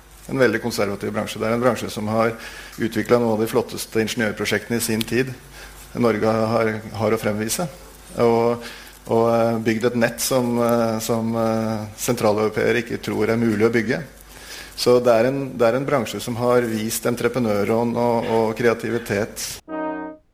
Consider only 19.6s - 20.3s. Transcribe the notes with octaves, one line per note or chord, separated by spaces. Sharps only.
F#2 D#4